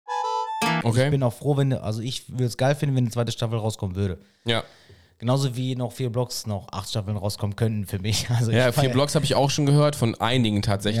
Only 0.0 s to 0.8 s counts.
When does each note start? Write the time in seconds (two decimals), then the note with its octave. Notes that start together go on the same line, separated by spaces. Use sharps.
0.09 B4 G#5 A5
0.23 A4 B4
0.45 A5
0.62 E3 A#3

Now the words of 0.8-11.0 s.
Okay. Ich bin auch froh, wenn, also ich würde es geil finden, wenn die zweite Staffel rauskommen würde. Ja. Genauso wie noch vier Blocks noch acht Staffeln rauskommen könnten für mich. Also Ja, vier Blogs habe ich auch schon gehört, von einigen tatsächlich.